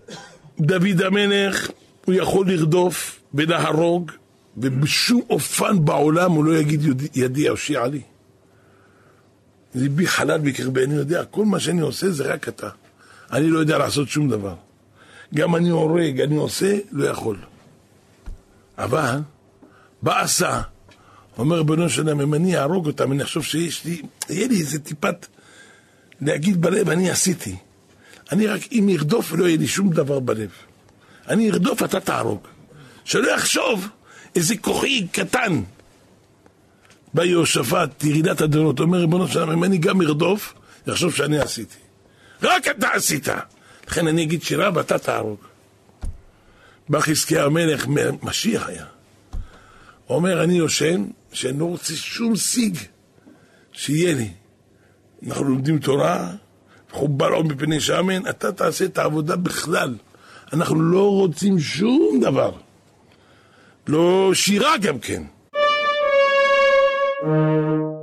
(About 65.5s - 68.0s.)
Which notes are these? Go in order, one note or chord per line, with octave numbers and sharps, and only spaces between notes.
D5
C#5
D#3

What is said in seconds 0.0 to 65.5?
דוד המלך, הוא יכול לרדוף ולהרוג, ובשום אופן בעולם הוא לא יגיד ידי הושיע לי. ליבי חלל בקרבי, אני יודע, כל מה שאני עושה זה רק אתה. אני לא יודע לעשות שום דבר. גם אני הורג, אני עושה, לא יכול. אבל, בא עשה, אומר בנו שלם, אם אני אהרוג אותם, אני אחשוב שיש לי, יהיה לי איזה טיפת להגיד בלב, אני עשיתי. אני רק, אם ארדוף, לא יהיה לי שום דבר בלב. אני ארדוף, אתה תהרוג. שלא יחשוב איזה כוחי קטן. בא יהושפט, ירידת הדורות, אומר ריבונו שלם, אם אני גם ארדוף, יחשוב שאני עשיתי. רק אתה עשית. לכן אני אגיד שירה ואתה תהרוג. בא חזקיה המלך, משיח היה. אומר, אני יושן, שאני לא רוצה שום שיג שיהיה לי. אנחנו לומדים תורה, חובל עוד מפני שמן, אתה תעשה את העבודה בכלל. אנחנו לא רוצים שום דבר. לא שירה גם כן.